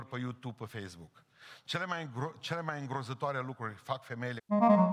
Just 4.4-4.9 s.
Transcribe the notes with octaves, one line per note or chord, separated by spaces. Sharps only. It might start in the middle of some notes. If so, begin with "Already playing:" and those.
G#3
A#3
G#3
F#3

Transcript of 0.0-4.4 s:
pe YouTube, pe Facebook. Cele mai, îngro- cele mai îngrozătoare lucruri fac femeile